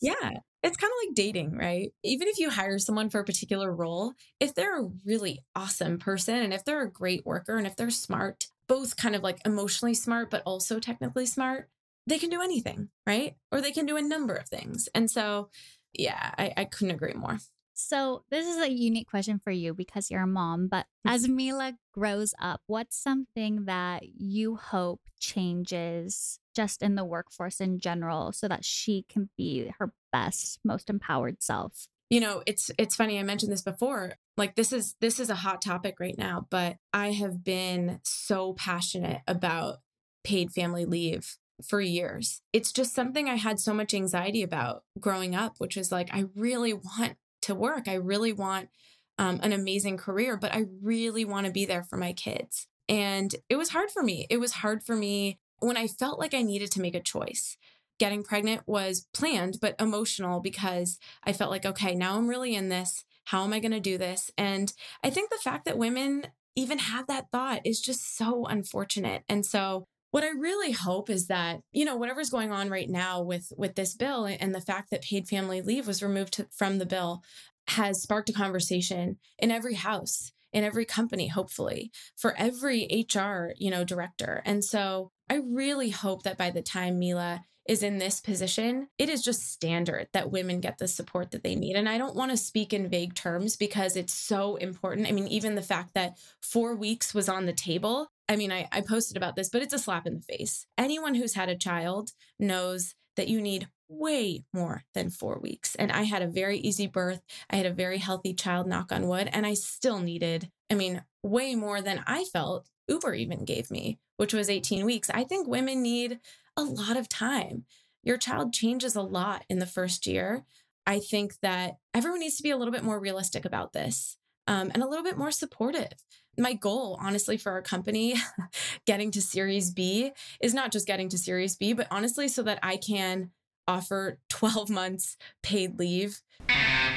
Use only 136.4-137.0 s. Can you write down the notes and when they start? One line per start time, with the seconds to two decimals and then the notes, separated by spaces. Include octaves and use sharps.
136.50 B3
136.55 C#3
136.61 A3
136.66 C3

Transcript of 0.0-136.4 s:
Yeah. It's kind of like dating, right? Even if you hire someone for a particular role, if they're a really awesome person and if they're a great worker and if they're smart, both kind of like emotionally smart, but also technically smart, they can do anything, right? Or they can do a number of things. And so, yeah, I, I couldn't agree more. So, this is a unique question for you because you're a mom, but mm-hmm. as Mila grows up, what's something that you hope changes just in the workforce in general so that she can be her best, most empowered self? you know it's it's funny i mentioned this before like this is this is a hot topic right now but i have been so passionate about paid family leave for years. It's just something i had so much anxiety about growing up which is like i really want to work. I really want um, an amazing career but i really want to be there for my kids. And it was hard for me. It was hard for me when i felt like i needed to make a choice getting pregnant was planned but emotional because I felt like, okay, now I'm really in this. How am I going to do this? And I think the fact that women even have that thought is just so unfortunate. And so what I really hope is that, you know, whatever's going on right now with with this bill and the fact that paid family leave was removed to, from the bill has sparked a conversation in every house, in every company, hopefully, for every HR, you know, director. And so I really hope that by the time Mila is in this position, it is just standard that women get the support that they need. And I don't want to speak in vague terms because it's so important. I mean, even the fact that four weeks was on the table. I mean, I, I posted about this, but it's a slap in the face. Anyone who's had a child knows that you need way more than four weeks. And I had a very easy birth. I had a very healthy child, knock on wood. And I still needed, I mean, way more than I felt Uber even gave me, which was 18 weeks. I think women need a lot of time. Your child changes a lot in the first year. I think that everyone needs to be a little bit more realistic about this um, and a little bit more supportive. My goal, honestly, for our company, getting to Series B, is not just getting to Series B, but honestly, so that I can offer 12 months paid leave